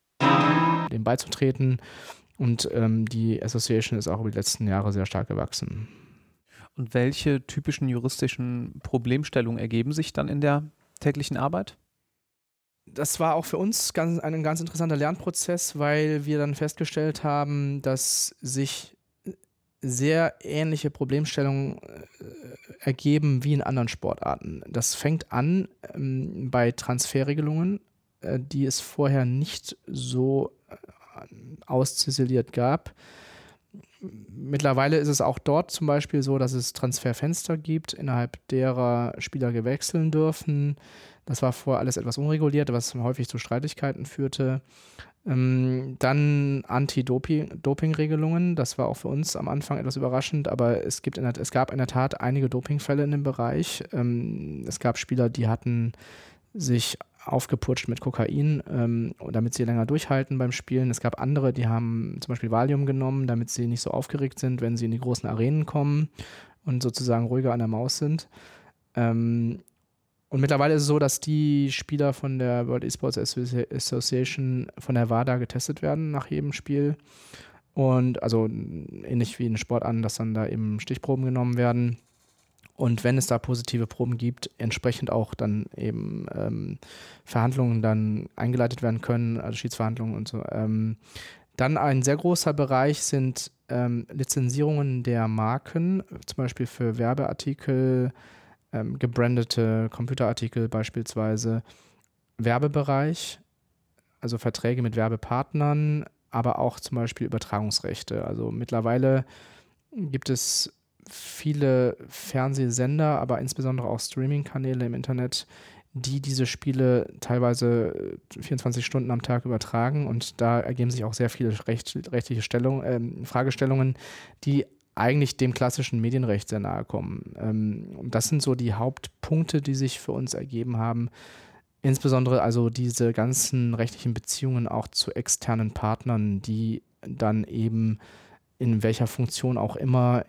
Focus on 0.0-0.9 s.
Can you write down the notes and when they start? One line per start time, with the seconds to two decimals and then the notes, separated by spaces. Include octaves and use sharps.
0.20 C#3 E3 G#3 C4 D4 D#4
0.41 E3 D#4